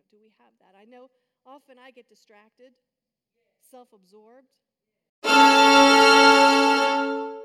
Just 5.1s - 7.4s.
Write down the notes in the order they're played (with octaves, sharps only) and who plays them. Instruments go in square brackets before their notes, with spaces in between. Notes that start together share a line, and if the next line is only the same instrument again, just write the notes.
[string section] C#4 A4 F6